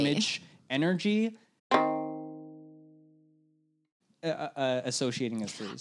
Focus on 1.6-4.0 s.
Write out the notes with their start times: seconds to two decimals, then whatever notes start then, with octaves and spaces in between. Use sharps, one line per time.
1.71 D#3 C4